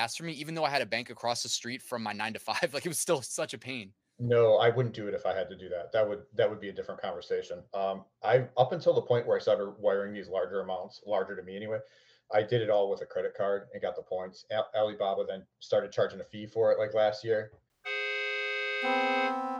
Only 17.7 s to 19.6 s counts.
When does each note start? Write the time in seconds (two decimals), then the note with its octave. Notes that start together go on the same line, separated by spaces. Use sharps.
17.85 G#4 C5 F#5
18.83 B3 C4